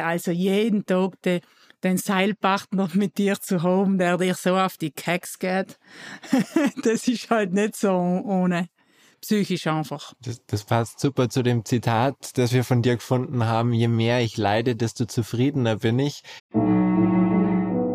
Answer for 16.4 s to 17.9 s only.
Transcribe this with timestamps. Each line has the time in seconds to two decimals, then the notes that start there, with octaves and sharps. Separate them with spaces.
16.54 B1 F#3
16.93 A2
17.31 G#3
17.69 B3